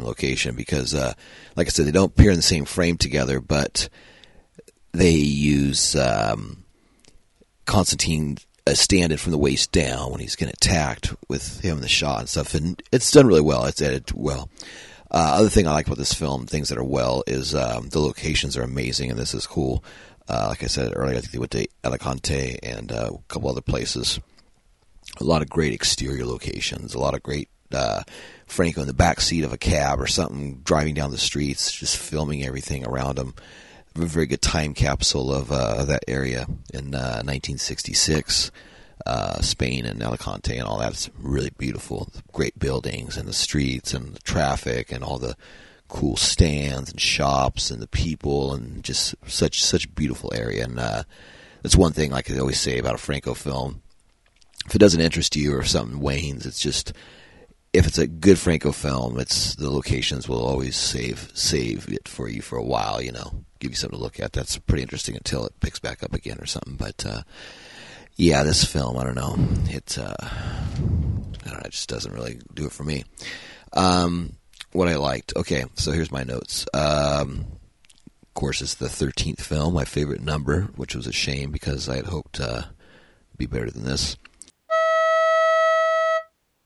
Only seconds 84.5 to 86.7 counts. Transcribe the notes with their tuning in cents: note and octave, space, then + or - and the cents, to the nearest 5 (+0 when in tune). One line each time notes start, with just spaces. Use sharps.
E5 -30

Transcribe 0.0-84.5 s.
location because, uh, like I said, they don't appear in the same frame together, but they use um, Constantine a stand-in from the waist down when he's getting attacked with him the shot and stuff, and it's done really well. It's edited well. Uh, other thing I like about this film, things that are well, is um, the locations are amazing, and this is cool. Uh, like I said earlier, I think they went to Alicante and uh, a couple other places a lot of great exterior locations, a lot of great uh, Franco in the back seat of a cab or something, driving down the streets, just filming everything around him. A very good time capsule of uh, that area in uh, 1966. Uh, Spain and Alicante and all that. It's really beautiful. Great buildings and the streets and the traffic and all the cool stands and shops and the people and just such such beautiful area. And uh, that's one thing like I always say about a Franco film. If it doesn't interest you or something wanes, it's just if it's a good Franco film, it's the locations will always save save it for you for a while. You know, give you something to look at. That's pretty interesting until it picks back up again or something. But uh, yeah, this film, I don't know. It, uh, I don't know, it just doesn't really do it for me. Um, what I liked. Okay, so here's my notes. Um, of course, it's the 13th film, my favorite number, which was a shame because I had hoped uh, be better than this.